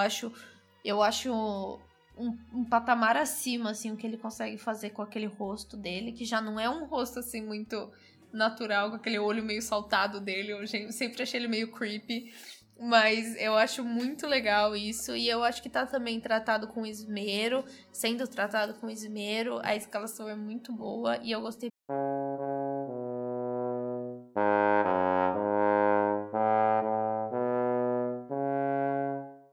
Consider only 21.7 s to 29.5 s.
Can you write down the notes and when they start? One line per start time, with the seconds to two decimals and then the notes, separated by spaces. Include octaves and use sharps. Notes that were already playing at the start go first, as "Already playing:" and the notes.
21.89 C#3
22.38 C#3
22.88 B2
24.36 G#2
24.84 F#2
25.35 G#2
26.33 A2
26.82 A2
27.32 B2
28.31 C#3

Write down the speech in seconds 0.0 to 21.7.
acho. Eu acho um, um patamar acima, assim, o que ele consegue fazer com aquele rosto dele, que já não é um rosto assim muito natural, com aquele olho meio saltado dele. Eu sempre achei ele meio creepy. Mas eu acho muito legal isso. E eu acho que tá também tratado com esmero. Sendo tratado com esmero. A escalação é muito boa. E eu gostei